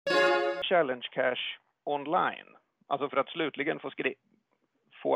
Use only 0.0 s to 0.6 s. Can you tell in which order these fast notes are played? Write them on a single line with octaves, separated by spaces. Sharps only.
C#5 F4 G#4